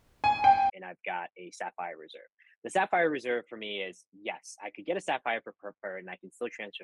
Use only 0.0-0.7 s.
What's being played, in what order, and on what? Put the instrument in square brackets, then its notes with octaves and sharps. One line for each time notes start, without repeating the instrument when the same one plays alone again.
[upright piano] G#5
G5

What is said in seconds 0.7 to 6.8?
and I've got a Sapphire Reserve. The Sapphire Reserve for me is yes, I could get a Sapphire for preferred and I can still transfer